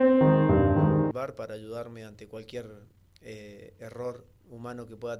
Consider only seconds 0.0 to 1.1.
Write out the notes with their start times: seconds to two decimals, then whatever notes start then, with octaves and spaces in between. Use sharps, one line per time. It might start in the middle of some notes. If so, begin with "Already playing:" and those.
Already playing: C4
0.21 D#3 G#3
0.49 G2
0.76 D#3 G#3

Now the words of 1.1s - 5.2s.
bar, para ayudarme ante cualquier eh, error humano que pueda